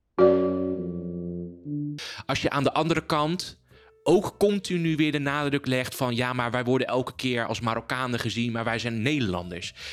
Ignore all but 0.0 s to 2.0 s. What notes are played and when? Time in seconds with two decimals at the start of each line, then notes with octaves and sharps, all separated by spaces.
0.19 F#2 F#4 D5
0.77 F2
1.65 D3